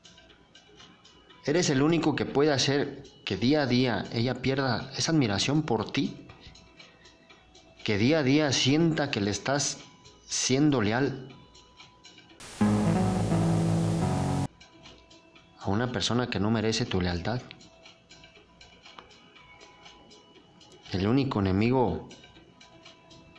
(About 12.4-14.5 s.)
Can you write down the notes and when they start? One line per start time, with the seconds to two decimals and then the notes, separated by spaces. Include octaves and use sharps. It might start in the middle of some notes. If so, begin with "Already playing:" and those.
12.61 A1 G#2 G#3
12.86 E3
12.95 F#3
13.30 A1 G#2 E3
14.00 G#1 F#2 C#3